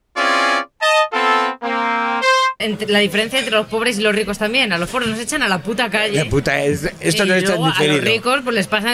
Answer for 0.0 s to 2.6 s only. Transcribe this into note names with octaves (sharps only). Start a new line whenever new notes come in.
C4 C#4 E4 F4 G#4 D5
D#5 A5
B3 C4 F4 A4
A#3 C4
C5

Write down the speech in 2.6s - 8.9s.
la diferencia entre los pobres y los ricos también. A los pobres nos echan a la puta calle. La puta, es- esto y no está en luego a los ricos pues les pasan